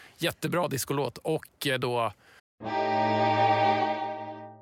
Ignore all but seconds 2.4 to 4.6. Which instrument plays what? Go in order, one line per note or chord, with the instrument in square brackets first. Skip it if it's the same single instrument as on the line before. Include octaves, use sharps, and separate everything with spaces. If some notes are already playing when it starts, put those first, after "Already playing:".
[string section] A2 D#4 G4